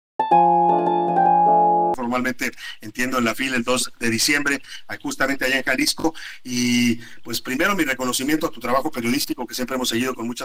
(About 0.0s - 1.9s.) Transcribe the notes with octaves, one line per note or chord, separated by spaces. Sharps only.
A5
F3 G#5
A3 D4 F4 A5
G#5
A5
F3 G#5
G5
G#5
A3 D4 F4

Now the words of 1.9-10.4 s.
formalmente, entiendo, en la fila el 2 de diciembre, justamente allá en Jalisco. Y pues primero mi reconocimiento a tu trabajo periodístico que siempre hemos seguido con mucha